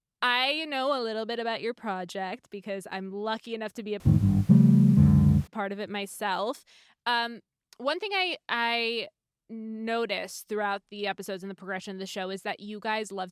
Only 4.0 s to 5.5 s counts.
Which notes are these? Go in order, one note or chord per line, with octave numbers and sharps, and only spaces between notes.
C2 F2 A2 D#3
G#1 G2
C#3 F3 G3 A3
C#2 F#2 D3 G#3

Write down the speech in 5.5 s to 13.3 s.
part of it myself. Um, one thing I I noticed throughout the episodes and the progression of the show is that you guys love